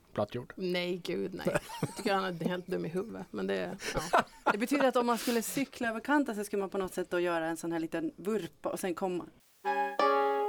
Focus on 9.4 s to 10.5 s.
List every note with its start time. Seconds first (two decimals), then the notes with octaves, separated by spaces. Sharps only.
9.65 G3 C#4 G#5
9.99 C#4 G#4 D5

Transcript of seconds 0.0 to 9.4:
Platt jord? Nej, gud nej. Jag tycker han är helt dum i huvudet. Men det, ja. Det betyder att om man skulle cykla över kanten så skulle man på något sätt då göra en sån här liten vurpa och sen komma